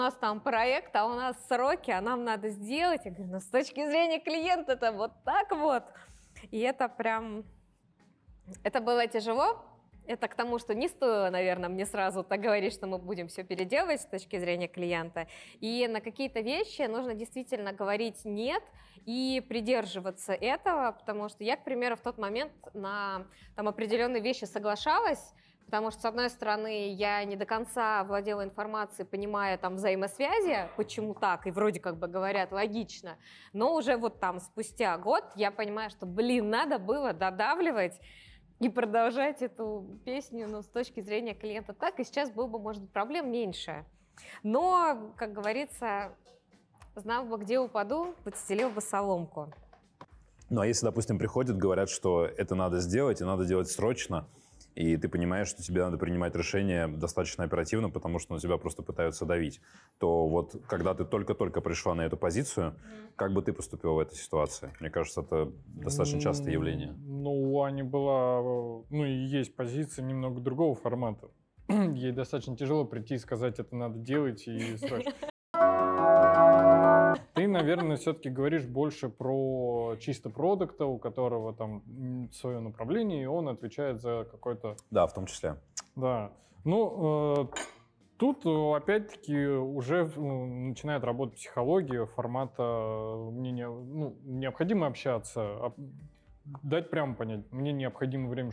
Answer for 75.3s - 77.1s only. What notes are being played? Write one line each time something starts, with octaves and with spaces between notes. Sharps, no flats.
E4
F#2 F#4
F#2
E3
F#2
F#4
E3 E4
F#2
E4
E3
D4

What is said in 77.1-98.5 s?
Ты, наверное, все-таки говоришь больше про чисто продукта, у которого там свое направление, и он отвечает за какой-то Да, в том числе. Да. Ну, э, тут, э, опять-таки, уже э, начинает работать психология формата э, мне не- ну, необходимо общаться, а- дать прямо понять, мне необходимо время,